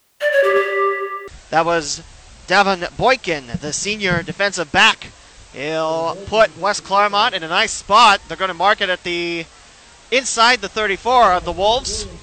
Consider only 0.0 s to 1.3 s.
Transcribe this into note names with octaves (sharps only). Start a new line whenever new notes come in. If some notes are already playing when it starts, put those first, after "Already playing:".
D5
C#5
G4
G4